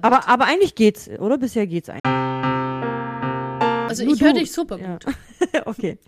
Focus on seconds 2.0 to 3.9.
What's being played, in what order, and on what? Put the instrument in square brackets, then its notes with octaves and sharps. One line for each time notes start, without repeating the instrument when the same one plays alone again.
[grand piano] C3 G5
C3
A#3
C3
A#3 A5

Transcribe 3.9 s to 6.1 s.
Also ich höre dich super gut. Ja. okay.